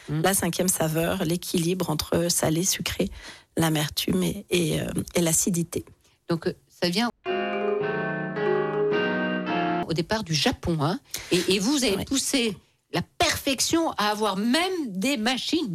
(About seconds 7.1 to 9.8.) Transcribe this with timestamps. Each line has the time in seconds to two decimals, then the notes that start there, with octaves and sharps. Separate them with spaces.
7.26 G#3 C4 F4 F#4
7.53 G4
7.61 G#4
7.68 G4
7.80 D#3 F#3 A3 C4
8.36 D#3 G#3 C#4 G#4
8.46 F#4
8.55 G4
8.73 G#4
8.91 F#3 B3 D#4 E4 G4 A#4
9.46 F3 A#3 C#4 D#4 F4 A4